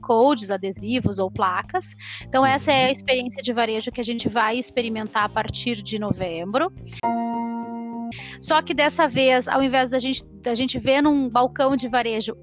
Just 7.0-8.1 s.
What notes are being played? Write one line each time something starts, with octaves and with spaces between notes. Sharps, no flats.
A#3 F5 A#5
A#3
A#3
A#3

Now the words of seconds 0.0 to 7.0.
codes, adesivos ou placas. Então essa é a experiência de varejo que a gente vai experimentar a partir de novembro.